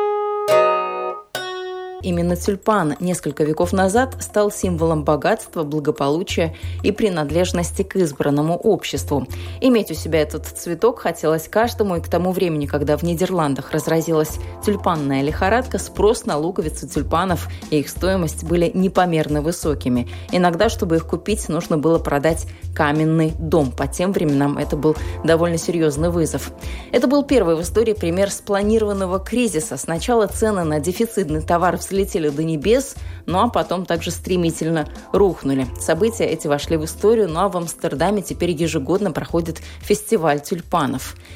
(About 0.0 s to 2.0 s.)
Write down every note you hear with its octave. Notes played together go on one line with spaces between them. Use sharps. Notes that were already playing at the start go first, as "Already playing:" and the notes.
Already playing: G#4
F#3 B3 D#4
F#4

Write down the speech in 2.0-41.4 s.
Именно тюльпан несколько веков назад стал символом богатства, благополучия и принадлежности к избранному обществу. Иметь у себя этот цветок хотелось каждому, и к тому времени, когда в Нидерландах разразилась тюльпанная лихорадка, спрос на луковицы тюльпанов и их стоимость были непомерно высокими. Иногда, чтобы их купить, нужно было продать каменный дом. По тем временам это был довольно серьезный вызов. Это был первый в истории истории пример спланированного кризиса. Сначала цены на дефицитный товар взлетели до небес, ну а потом также стремительно рухнули. События эти вошли в историю, ну а в Амстердаме теперь ежегодно проходит фестиваль тюльпанов.